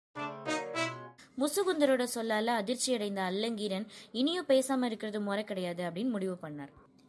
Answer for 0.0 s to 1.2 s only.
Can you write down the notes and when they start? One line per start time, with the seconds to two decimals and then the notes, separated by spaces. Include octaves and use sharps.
0.15 C#3 E3 A3 C4 D4
0.45 D3 F#3 A#3 D#4
0.75 B2 G#3 C#4 E4 F4